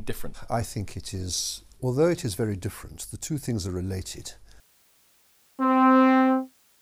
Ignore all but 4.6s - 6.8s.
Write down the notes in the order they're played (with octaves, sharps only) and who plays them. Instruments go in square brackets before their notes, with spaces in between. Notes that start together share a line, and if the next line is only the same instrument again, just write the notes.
[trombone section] C4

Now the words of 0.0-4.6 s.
different? I think it is. Although it is very different, the two things are related.